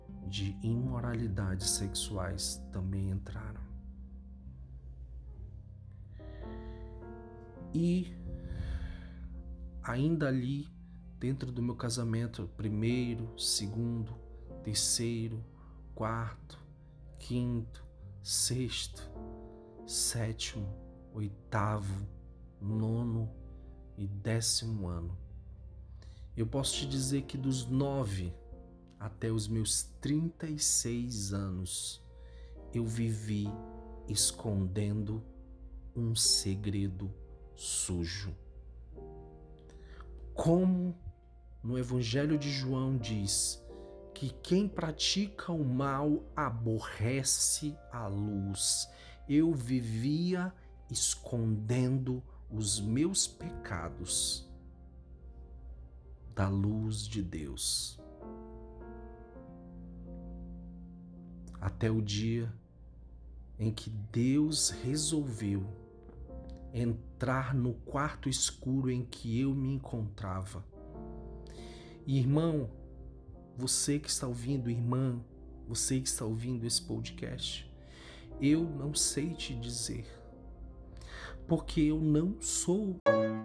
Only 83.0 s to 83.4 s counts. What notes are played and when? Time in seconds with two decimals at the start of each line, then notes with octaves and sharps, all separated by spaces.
83.06 A2 C#5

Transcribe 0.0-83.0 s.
de imoralidades sexuais também entraram. E ainda ali, dentro do meu casamento, primeiro, segundo, terceiro, quarto, quinto, sexto, sétimo, oitavo, nono e décimo ano. Eu posso te dizer que dos nove até os meus 36 anos, eu vivi escondendo um segredo sujo. Como no Evangelho de João diz, que quem pratica o mal aborrece a luz. Eu vivia escondendo os meus pecados da luz de Deus. Até o dia em que Deus resolveu entrar no quarto escuro em que eu me encontrava. Irmão, você que está ouvindo, irmã, você que está ouvindo esse podcast, eu não sei te dizer, porque eu não sou